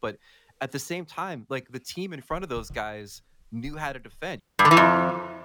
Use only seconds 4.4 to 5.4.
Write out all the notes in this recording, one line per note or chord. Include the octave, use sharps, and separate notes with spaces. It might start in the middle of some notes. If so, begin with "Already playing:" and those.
G2
D3
E3
F2